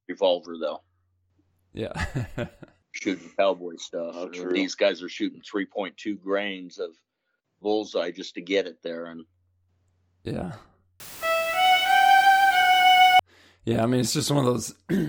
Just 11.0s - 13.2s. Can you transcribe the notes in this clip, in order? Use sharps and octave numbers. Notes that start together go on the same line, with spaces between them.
E5
F#5
G5
F#5